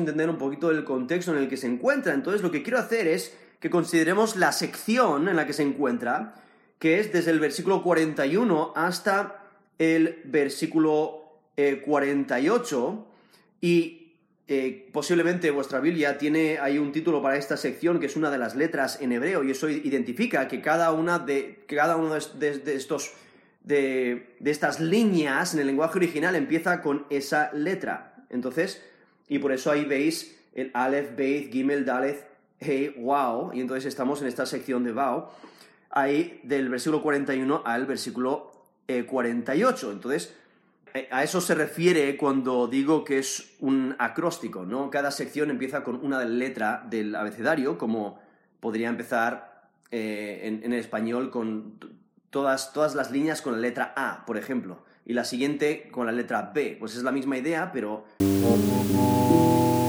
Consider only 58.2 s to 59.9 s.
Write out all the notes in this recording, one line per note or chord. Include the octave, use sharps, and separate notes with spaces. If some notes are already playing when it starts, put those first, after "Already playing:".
Already playing: G2
A#2
G#3
B2
G2 B2
E3